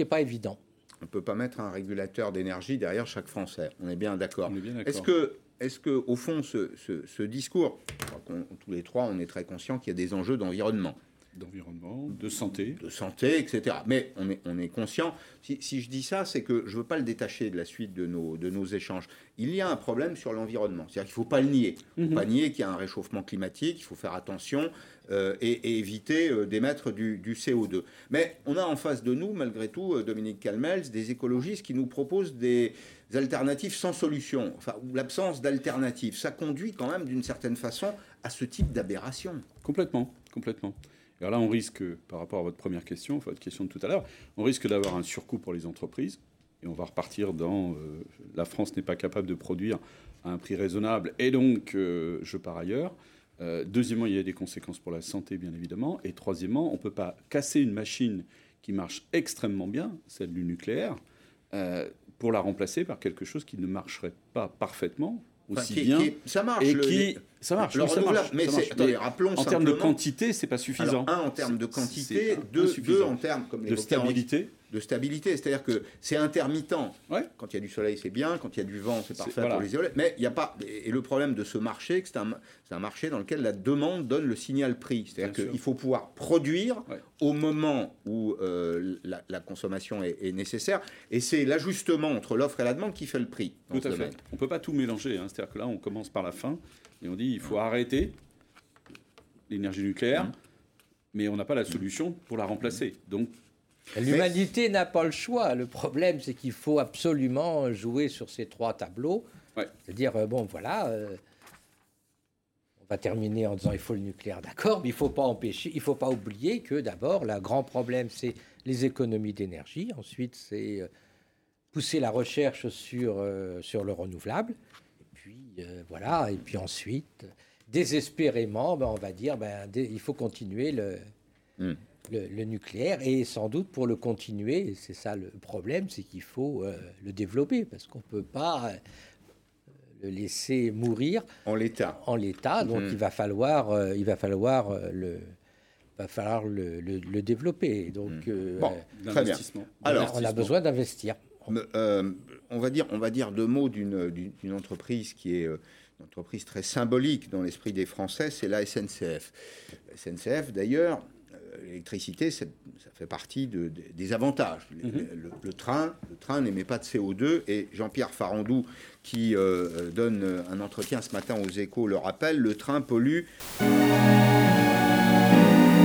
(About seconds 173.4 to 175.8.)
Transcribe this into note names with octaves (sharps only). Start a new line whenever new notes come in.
B2 G#3 D4 F#5
F#5
A#5
G#5
B2 G#3 D4 G#5
A#5
G#5
A#2 F#3 D4 G#5
F#5
G#5
F#5
A#2 F#3 D4 G#5
F3 G#3 B3 D4 A#5